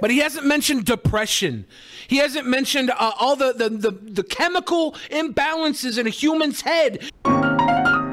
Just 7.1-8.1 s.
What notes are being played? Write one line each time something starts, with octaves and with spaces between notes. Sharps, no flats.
C3 D#3 A#3 C#4 C#6
F6
A#5
F5
F#5
F6
D#6